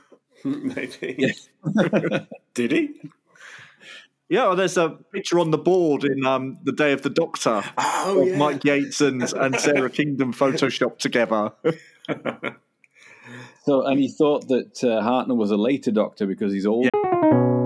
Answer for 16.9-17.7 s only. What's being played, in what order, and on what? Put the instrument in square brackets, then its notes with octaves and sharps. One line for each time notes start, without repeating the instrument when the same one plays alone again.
[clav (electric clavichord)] G#4
F#4
F4
D#4
B2 C#4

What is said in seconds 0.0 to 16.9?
Maybe. did he? Yeah, well, there's a picture on the board in um, the Day of the Doctor Oh, of yeah. Mike Yates and, and Sara Kingdom photoshopped together. So, and he thought that uh, Hartnell was a later Doctor because he's older.